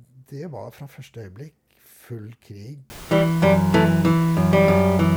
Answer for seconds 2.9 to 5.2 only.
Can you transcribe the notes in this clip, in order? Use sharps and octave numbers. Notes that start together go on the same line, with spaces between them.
E3 G3
F#2 G3
E3 A3
E3
F#2
G3
F#2
E3